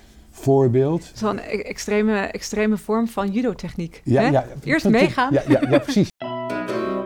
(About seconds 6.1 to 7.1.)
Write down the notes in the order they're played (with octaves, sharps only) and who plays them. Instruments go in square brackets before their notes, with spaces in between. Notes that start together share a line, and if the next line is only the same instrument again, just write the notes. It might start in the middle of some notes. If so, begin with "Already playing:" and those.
[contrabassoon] B2 [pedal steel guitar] E5 B5
[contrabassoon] B1 [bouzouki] G#3
[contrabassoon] A2 [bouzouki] G3 C4 E4 [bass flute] F#4 [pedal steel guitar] C5 D#5 E6
[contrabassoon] C2